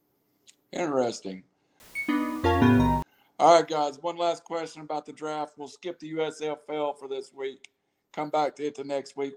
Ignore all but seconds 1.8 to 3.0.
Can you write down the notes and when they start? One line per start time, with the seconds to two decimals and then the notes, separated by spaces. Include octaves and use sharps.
1.95 C#7
2.08 B3 D4 D#4
2.44 F2 C#4 F4 A#4 F5 A5
2.61 A2 C#3 B3 G4
2.78 B1 D#3 A#5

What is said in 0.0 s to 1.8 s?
Interesting.